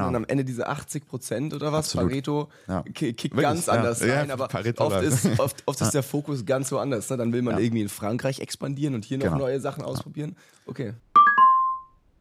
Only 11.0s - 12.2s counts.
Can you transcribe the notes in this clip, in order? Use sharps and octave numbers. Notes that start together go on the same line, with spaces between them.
D6
G#6
C6